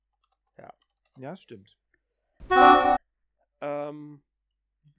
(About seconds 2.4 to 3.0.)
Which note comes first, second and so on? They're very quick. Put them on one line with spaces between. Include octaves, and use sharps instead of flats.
F#4 C4 D4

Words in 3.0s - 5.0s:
Ähm,